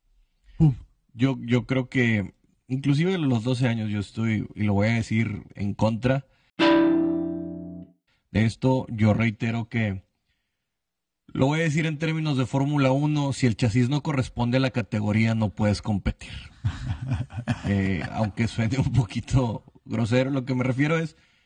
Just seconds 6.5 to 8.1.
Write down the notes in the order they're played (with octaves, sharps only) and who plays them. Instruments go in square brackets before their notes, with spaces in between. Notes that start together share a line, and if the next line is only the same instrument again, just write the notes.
[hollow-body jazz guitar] F2 D4 E4 G4 D5 B5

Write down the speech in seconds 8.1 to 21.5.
de esto, yo reitero que, lo voy a decir en términos de Fórmula 1, si el chasis no corresponde a la categoría, no puedes competir. Eh, aunque suene un poquito grosero, lo que me refiero es,